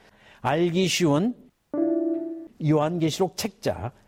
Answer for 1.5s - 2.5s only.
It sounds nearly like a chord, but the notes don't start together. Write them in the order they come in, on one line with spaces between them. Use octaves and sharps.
D4 E4 F4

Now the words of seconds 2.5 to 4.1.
요한계시록 책자